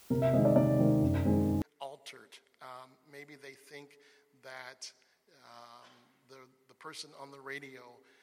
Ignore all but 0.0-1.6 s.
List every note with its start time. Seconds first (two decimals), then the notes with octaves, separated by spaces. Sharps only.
0.10 C3 A#4
0.22 E5
0.33 D#3 G#3 C4 D#5
0.45 D5
0.56 C3 D5
0.79 D#3 G#3 C4
1.02 F#2
1.25 D#3 G#3 C4